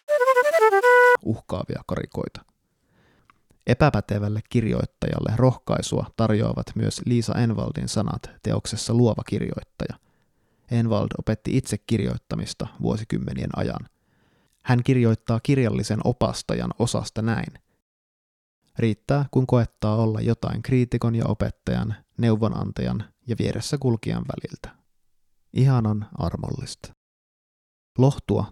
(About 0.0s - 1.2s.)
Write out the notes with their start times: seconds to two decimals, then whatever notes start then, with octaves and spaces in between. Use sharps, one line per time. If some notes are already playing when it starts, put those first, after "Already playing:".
0.09 D5
0.19 B4
0.26 C5
0.35 B4
0.44 D5
0.52 E5
0.60 A4
0.71 G4
0.82 B4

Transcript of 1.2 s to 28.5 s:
uhkaavia karikoita. Epäpätevälle kirjoittajalle rohkaisua tarjoavat myös Liisa Envaldin sanat teoksessa Luova kirjoittaja. Envald opetti itse kirjoittamista vuosikymmenien ajan. Hän kirjoittaa kirjallisen opastajan osasta näin. Riittää, kun koettaa olla jotain kriitikon ja opettajan, neuvonantajan ja vieressä kulkijan väliltä. Ihanan armollista. Lohtua